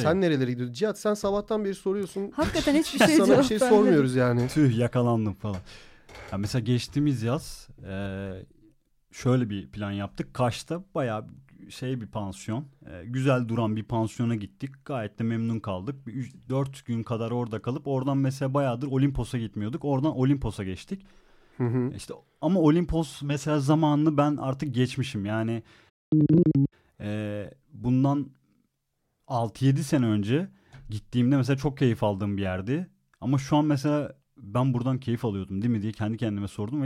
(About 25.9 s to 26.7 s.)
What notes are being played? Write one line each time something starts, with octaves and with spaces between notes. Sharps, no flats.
D#3
D3
D#3
E3
F3
D#3
C#3